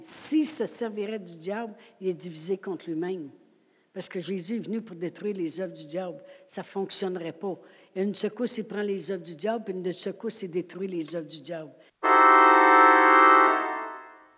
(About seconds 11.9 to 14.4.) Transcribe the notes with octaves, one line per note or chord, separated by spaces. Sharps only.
D#4 E4 F#4 G4 A4 C5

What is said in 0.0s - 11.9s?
S'il se servirait du diable, il est divisé contre lui-même. Parce que Jésus est venu pour détruire les œuvres du diable. Ça ne fonctionnerait pas. Une secousse, il prend les œuvres du diable, puis une secousse, il détruit les œuvres du diable.